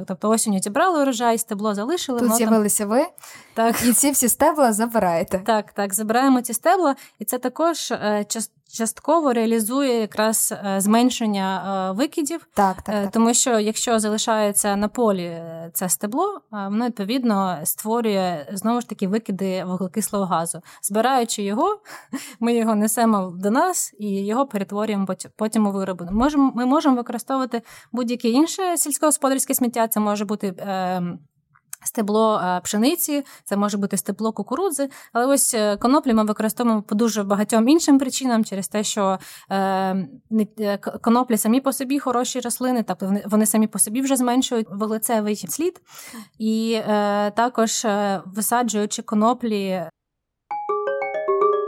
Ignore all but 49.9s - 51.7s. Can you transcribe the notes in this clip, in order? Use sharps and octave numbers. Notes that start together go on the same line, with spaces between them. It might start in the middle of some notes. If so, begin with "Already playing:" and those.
G#5
G#4
C#5
G5
D#5
G4
G#4
D5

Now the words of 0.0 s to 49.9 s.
Тобто осінню зібрали урожай, стебло залишили. Тут з'явилися ви так. і ці всі стебла забираєте. Так, так, забираємо ці стебла, і це також часто частково реалізує якраз е, зменшення е, викидів, так, так, е, так. тому що якщо залишається на полі це стебло, воно відповідно створює знову ж таки викиди вуглекислого газу. Збираючи його, ми його несемо до нас і його перетворюємо потім у вироби. Ми можемо використовувати будь-яке інше сільськогосподарське сміття. Це може бути. Стебло е, пшениці, це може бути стебло кукурудзи, але ось е, коноплі ми використовуємо по дуже багатьом іншим причинам, через те, що е, коноплі самі по собі хороші рослини, тобто вони самі по собі вже зменшують вуглецевий слід, і також висаджуючи коноплі